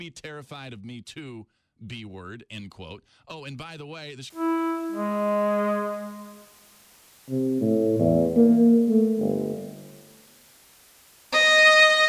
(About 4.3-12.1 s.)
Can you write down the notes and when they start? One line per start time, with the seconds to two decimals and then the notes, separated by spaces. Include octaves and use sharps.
4.35 E4
4.91 G#3
7.29 C3
7.61 A2
7.99 E2
8.36 A#3
8.89 A3
9.19 G1
11.33 D#5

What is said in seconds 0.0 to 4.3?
be terrified of me too, B word, end quote. Oh, and by the way, this